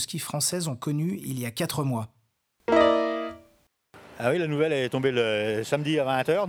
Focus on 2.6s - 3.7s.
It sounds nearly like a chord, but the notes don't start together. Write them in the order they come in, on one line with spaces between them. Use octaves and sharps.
A#3 E4 D#5 D5